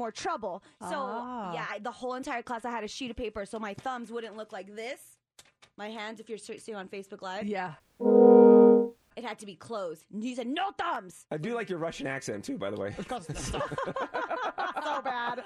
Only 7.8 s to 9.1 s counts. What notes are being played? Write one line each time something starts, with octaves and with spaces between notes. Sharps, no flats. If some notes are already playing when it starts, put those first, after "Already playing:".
G#3 B3 A#4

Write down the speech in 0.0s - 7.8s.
more trouble. So Ah. yeah, I- the whole entire class, I had a sheet of paper, so my thumbs wouldn't look like this. My hands, if you're seeing on Facebook Live, Yeah.